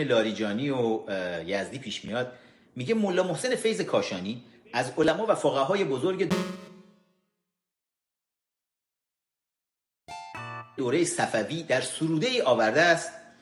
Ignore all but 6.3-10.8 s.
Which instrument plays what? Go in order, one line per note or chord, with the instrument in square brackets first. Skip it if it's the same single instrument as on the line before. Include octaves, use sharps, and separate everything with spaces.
[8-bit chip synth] F3 F#3 G#3
[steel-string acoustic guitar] F5 G5 A5
[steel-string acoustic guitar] A#2 A5 [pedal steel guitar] E4 F#4 D5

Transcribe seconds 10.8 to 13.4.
دوره صفوی در سروده ای آورده است.